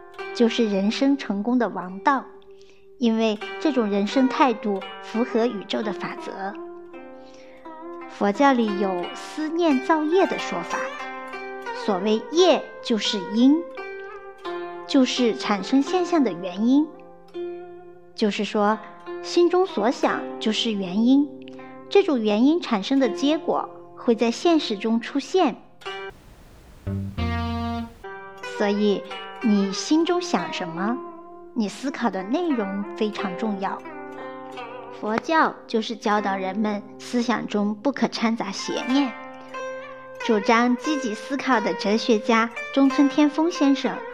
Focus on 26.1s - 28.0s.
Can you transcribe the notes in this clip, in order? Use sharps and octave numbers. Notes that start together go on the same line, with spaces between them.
G2
F2 A#3